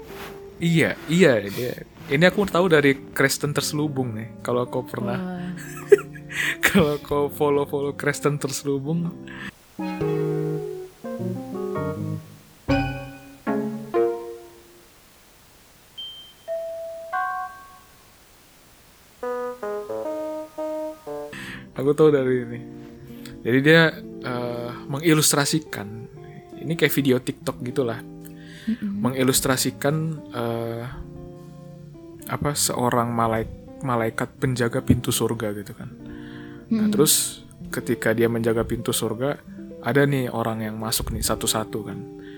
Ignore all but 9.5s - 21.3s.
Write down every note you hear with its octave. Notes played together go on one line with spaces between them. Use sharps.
F#3 D#4 G#5
D#3 F#4 G#4
A#3 C5
A#2 F#3
C4
G3 F#4 G#4
F#2 D3 D4 A#4 D#5 C#6
G#2 D#3
G1 C3 C#4 G5 F#6 D#7
C#3 G#3 A3 C#4
F4 A#4
G7
E5
F#5 C6 C#6 F#6 G6
B3
G#3
A2
D#4
D#4
D3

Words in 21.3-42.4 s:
aku tahu dari ini. Jadi dia eh, mengilustrasikan, ini kayak video TikTok gitulah, mengilustrasikan eh, apa seorang malaik malaikat penjaga pintu surga gitu kan. Nah terus ketika dia menjaga pintu surga, ada nih orang yang masuk nih satu-satu kan.